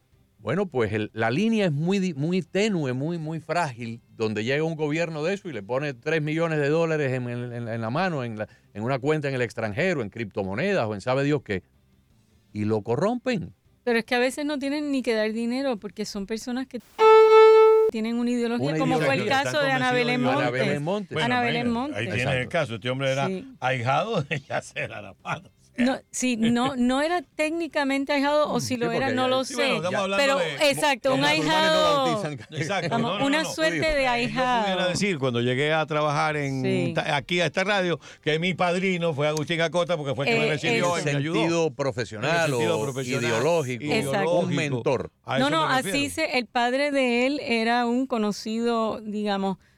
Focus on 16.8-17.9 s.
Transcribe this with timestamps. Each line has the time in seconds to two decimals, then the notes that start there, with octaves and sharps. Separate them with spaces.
16.98 A4
17.29 A4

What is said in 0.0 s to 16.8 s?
bueno, pues la línea es muy, muy tenue, muy, muy frágil, donde llega un gobierno de eso y le pone 3 millones de dólares en, la mano, en, una cuenta en el extranjero, en criptomonedas o en sabe Dios qué, y lo corrompen. Pero es que a veces no tienen ni que dar dinero porque son personas que